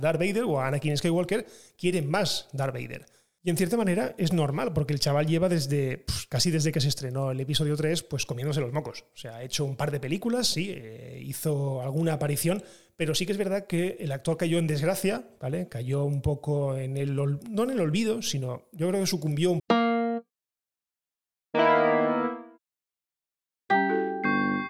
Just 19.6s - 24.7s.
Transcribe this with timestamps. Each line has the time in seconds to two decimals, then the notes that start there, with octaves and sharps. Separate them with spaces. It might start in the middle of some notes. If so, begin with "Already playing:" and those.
19.70 A#3
21.55 D#3 A#3 B3 E4
23.70 G3 C#4 G4
23.89 E4 F#4 A4
24.24 G1 C#6 G6 C7